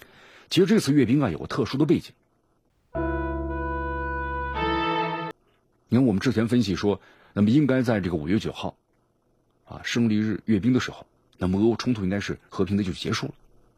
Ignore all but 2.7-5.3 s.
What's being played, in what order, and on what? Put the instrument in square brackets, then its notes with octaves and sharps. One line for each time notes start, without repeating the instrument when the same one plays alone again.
[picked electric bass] C#2 [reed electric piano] E4 F4 E5 [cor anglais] B4
[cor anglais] B4
[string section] E3 A4 [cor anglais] D#4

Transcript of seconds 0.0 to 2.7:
其实这次阅兵啊，有个特殊的背景。